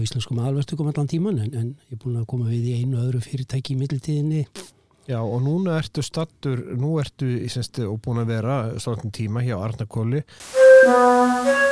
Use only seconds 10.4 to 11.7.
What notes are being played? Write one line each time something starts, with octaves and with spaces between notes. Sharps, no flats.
C5
B3
C#5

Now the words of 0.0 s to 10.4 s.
íslenskum alverðtökum allan tíman, en, en ég er búin að koma við í einu öðru fyrirtæki í middeltíðinni. Já, og núna ertu stattur, nú ertu í senstu og búin að vera svolítið tíma hjá Arnarkóli.